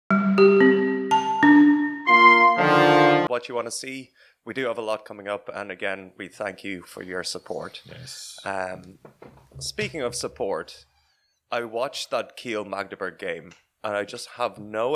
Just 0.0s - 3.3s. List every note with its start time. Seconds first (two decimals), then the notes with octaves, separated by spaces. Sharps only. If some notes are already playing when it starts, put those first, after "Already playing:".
0.11 G3
0.38 G4
0.61 C4
1.11 A5
1.43 D4
2.07 A#3 F4 C6
2.58 D3 D#3 F3